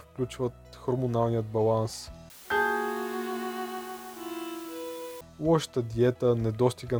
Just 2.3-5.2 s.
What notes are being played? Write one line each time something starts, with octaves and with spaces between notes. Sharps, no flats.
A#3 F4 F#4 G#4 A5 G6
E4 F4
B4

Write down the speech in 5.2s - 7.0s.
лошата диета, недостига